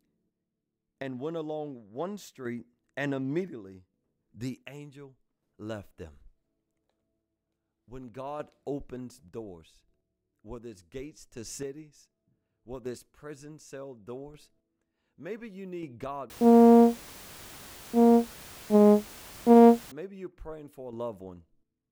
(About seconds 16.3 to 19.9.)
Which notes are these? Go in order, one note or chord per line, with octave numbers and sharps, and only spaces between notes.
A#3
A#3
G#3
A#3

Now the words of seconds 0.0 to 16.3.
and went along one street, and immediately the angel left them. When God opens doors, whether it's gates to cities, whether it's prison cell doors, maybe you need God.